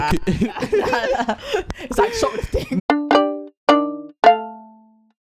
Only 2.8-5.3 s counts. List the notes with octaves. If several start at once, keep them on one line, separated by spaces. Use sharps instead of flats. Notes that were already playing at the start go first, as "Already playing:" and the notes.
D4
D4 G4 D5
D#3 D4 D5
A3 F5